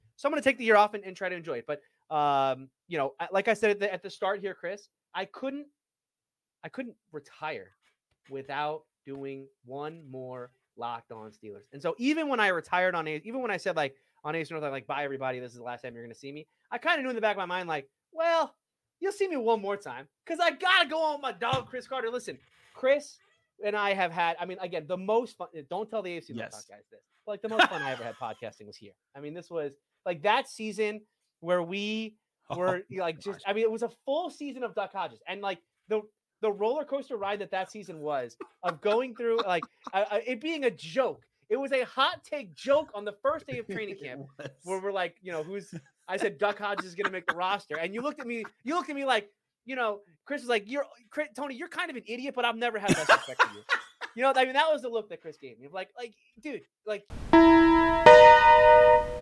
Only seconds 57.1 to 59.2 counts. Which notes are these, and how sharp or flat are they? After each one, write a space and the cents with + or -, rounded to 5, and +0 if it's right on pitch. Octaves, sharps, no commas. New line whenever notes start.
E4 +0 A#5 -5
B4 +0 D#5 -35 A#5 -15